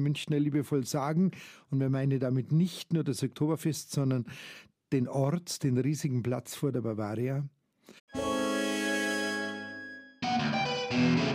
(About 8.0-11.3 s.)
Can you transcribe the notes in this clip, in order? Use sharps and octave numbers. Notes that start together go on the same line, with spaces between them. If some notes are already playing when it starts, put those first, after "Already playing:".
G#2 C4 C#4 A4 C#5 E5 G#6
A#3 F#5
D2
G5
B4
E2 B2
C#3 A3